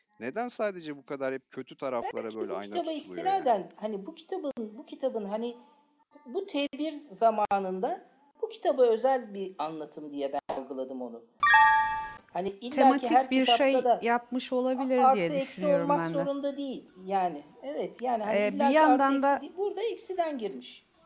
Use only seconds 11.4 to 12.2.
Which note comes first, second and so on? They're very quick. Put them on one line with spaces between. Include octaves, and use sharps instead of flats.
D6 A#6 G#6 A5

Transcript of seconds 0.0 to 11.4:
neden sadece bu kadar hep kötü taraflara Belki böyle bu ayna kitaba tutuluyor istinaden yani? hani bu kitabın bu kitabın hani bu tebir zamanında bu kitaba özel bir anlatım diye ben algıladım onu.